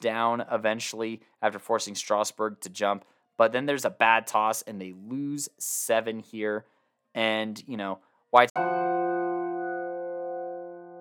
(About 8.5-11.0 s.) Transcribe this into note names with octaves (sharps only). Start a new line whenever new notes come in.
F3 C5 F#5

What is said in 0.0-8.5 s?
down eventually after forcing Strasburg to jump. But then there's a bad toss and they lose seven here. And, you know, Wyatt